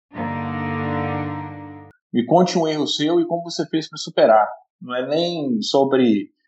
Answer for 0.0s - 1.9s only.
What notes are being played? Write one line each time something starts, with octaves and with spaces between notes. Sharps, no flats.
G2 D3 A#3 D4 D#4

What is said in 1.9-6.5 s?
me conte um erro seu e como você fez para superar. Não é nem sobre